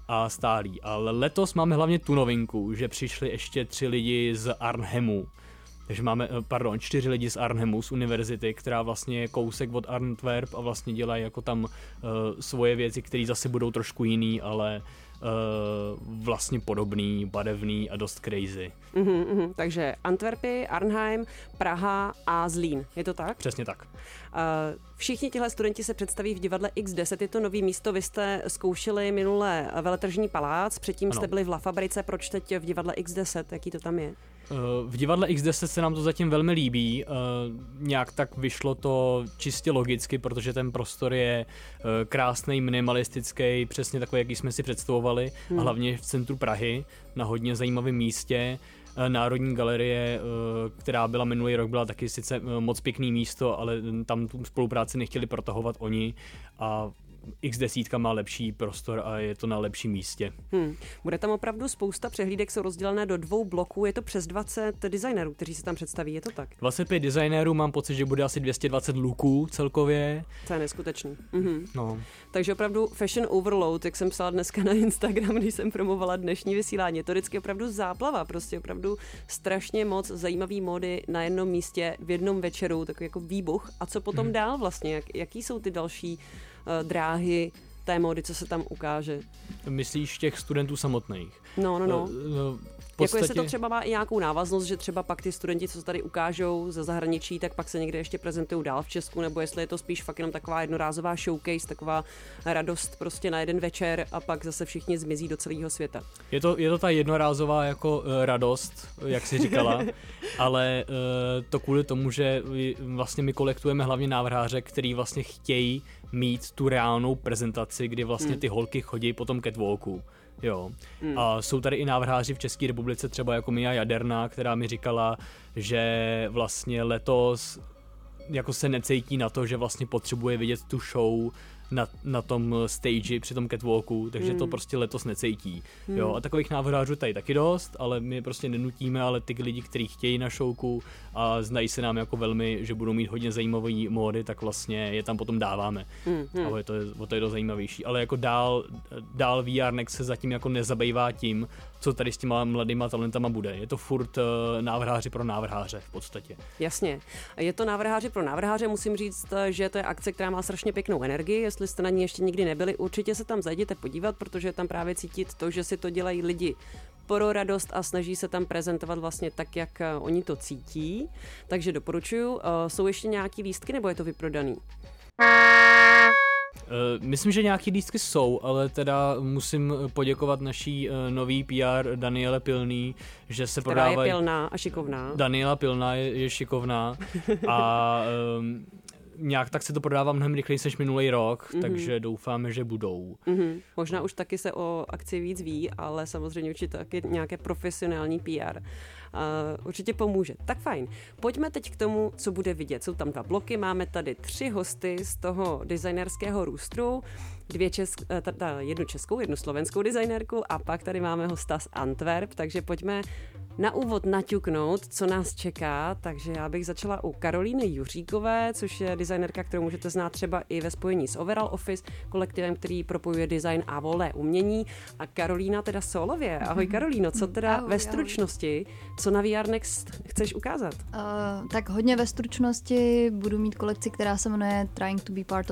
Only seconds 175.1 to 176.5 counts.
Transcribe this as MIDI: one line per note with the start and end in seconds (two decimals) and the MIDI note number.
175.21 176.07 58
175.21 176.46 73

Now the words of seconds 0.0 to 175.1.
a stálí. Ale letos máme hlavně tu novinku, že přišli ještě tři lidi z Arnhemu, takže máme, eh, pardon, čtyři lidi z Arnhemu, z univerzity, která vlastně je kousek od Antwerp a vlastně dělají jako tam uh, svoje věci, které zase budou trošku jiný, ale uh, vlastně podobný, barevný a dost crazy. Uh-huh. Takže Antwerpy, Arnheim, Praha a Zlín, je to tak? Přesně tak. Uh, všichni tihle studenti se představí v divadle X10, je to nový místo, vy jste zkoušeli minule veletržní palác, předtím ano. jste byli v La Fabrice, proč teď v divadle X10, jaký to tam je? V divadle X10 se nám to zatím velmi líbí. Eh, nějak tak vyšlo to čistě logicky, protože ten prostor je eh, krásný, minimalistický, přesně takový, jaký jsme si představovali, hmm. a hlavně v centru Prahy, na hodně zajímavém místě. Eh, Národní galerie, která byla minulý rok, byla taky sice moc pěkný místo, ale tam tu spolupráci nechtěli protahovat oni a X10 má lepší prostor a je to na lepším místě. Hmm. Bude tam opravdu spousta přehlídek, jsou rozdělené do dvou bloků, je to přes 20 designérů, kteří se tam představí, je to tak? 25 designérů, mám pocit, že bude asi 220 luků celkově. To je neskutečný. Mhm. No. Takže opravdu fashion overload, jak jsem psala dneska na Instagram, když jsem promovala dnešní vysílání, je to vždycky opravdu záplava, prostě opravdu strašně moc zajímavý mody na jednom místě v jednom večeru, takový jako výbuch. A co potom hmm. dál vlastně, jak, jaký jsou ty další dráhy té módy, co se tam ukáže. Myslíš těch studentů samotných? No, no, no. Podstatě... Jako jestli to třeba má i nějakou návaznost, že třeba pak ty studenti, co se tady ukážou ze zahraničí, tak pak se někde ještě prezentují dál v Česku, nebo jestli je to spíš fakt jenom taková jednorázová showcase, taková radost prostě na jeden večer a pak zase všichni zmizí do celého světa. Je to, je to ta jednorázová jako uh, radost, jak jsi říkala, ale uh, to kvůli tomu, že vlastně my kolektujeme hlavně návrháře, který vlastně chtějí mít tu reálnou prezentaci, kdy vlastně hmm. ty holky chodí po tom catwalku. Jo. Hmm. A jsou tady i návrháři v České republice, třeba jako Mia Jaderná, která mi říkala, že vlastně letos jako se necítí na to, že vlastně potřebuje vidět tu show na, na tom stage při tom catwalku, takže hmm. to prostě letos necítí. Hmm. Jo, a takových návrhářů tady taky dost, ale my prostě nenutíme, ale ty lidi, kteří chtějí na showku a znají se nám jako velmi, že budou mít hodně zajímavé módy, tak vlastně je tam potom dáváme. Hmm. hmm. A to je, to je to zajímavější. Ale jako dál, dál VR Next se zatím jako nezabývá tím, co tady s těma mladýma talentama bude. Je to furt uh, návrháři pro návrháře v podstatě. Jasně. Je to návrháři pro návrháře, musím říct, že to je akce, která má strašně pěknou energii. Jestli jste na ní ještě nikdy nebyli, určitě se tam zajděte podívat, protože tam právě cítit to, že si to dělají lidi pro radost a snaží se tam prezentovat vlastně tak, jak eh, oni to cítí. Takže doporučuju. Uh, jsou ještě nějaký lístky nebo je to vyprodaný? Uh,